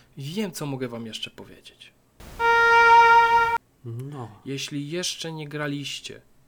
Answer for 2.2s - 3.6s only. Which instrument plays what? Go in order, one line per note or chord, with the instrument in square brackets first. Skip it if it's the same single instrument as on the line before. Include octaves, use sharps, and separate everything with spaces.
[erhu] A#4